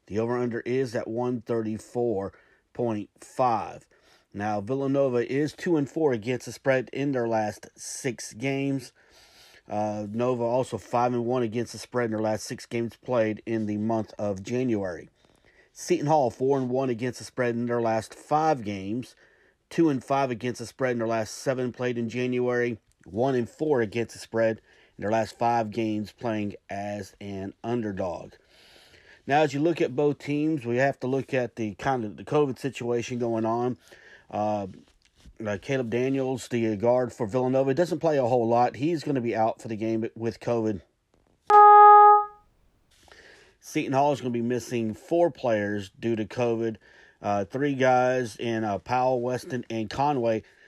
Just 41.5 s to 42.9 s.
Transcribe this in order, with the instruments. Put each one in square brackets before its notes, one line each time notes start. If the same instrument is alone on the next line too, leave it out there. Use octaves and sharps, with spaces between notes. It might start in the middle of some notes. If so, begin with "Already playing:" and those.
Already playing: [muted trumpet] G#4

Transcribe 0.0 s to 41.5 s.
The over under is at 134.5. Now, Villanova is 2 and 4 against the spread in their last six games. Uh, Nova also 5 and 1 against the spread in their last six games played in the month of January. Seton Hall 4 and 1 against the spread in their last five games. 2 and 5 against the spread in their last seven played in January. 1 and 4 against the spread in their last five games playing as an underdog. Now, as you look at both teams, we have to look at the kind of the COVID situation going on. Uh, uh, Caleb Daniels, the guard for Villanova, doesn't play a whole lot. He's going to be out for the game with COVID.